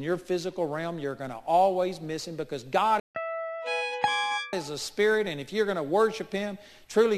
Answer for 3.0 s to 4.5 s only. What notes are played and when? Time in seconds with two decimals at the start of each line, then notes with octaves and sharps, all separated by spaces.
3.16 E5
3.63 B4 G#5
4.04 G#5 C6 D6 G#6